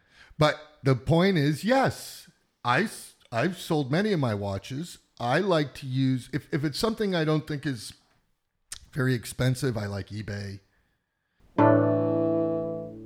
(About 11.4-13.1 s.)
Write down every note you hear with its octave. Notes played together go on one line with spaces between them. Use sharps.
A2 E3 A3 D4